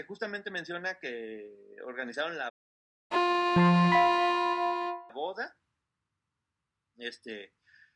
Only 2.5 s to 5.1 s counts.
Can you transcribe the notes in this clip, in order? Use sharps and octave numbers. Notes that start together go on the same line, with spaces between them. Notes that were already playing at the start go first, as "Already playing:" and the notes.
F4
F3 A5 C6
F5 B5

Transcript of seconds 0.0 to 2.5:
justamente menciona que organizaron la